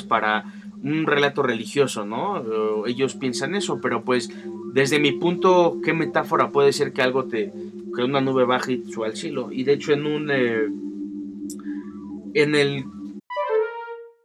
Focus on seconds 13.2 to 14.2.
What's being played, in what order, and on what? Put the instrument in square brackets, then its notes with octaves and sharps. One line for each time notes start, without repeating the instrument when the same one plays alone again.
[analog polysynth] B5
D5
C5
A4
A#4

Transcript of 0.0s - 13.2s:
para un relato religioso, ¿no? ellos piensan eso, pero pues desde mi punto, ¿qué metáfora puede ser que algo te, que una nube baje y sube al cielo? Y de hecho en un, en el